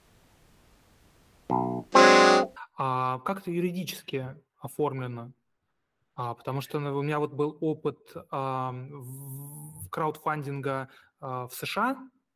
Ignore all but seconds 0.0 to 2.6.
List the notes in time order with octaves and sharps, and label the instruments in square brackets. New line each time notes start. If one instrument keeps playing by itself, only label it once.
[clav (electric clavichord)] B1
[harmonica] F#3 G#3 D4 [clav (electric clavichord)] C4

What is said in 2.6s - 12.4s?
А как это юридически оформлено? А, потому что ну, у меня вот был опыт а, в, краудфандинга а, в США,